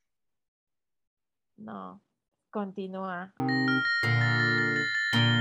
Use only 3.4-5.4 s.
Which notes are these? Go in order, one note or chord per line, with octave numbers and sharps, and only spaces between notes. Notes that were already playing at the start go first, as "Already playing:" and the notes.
Already playing: C3 D#3
A#6
F6
A#6
A#2 D3 C7
A6
A6
A6
A6
A6
A#2 D3 G7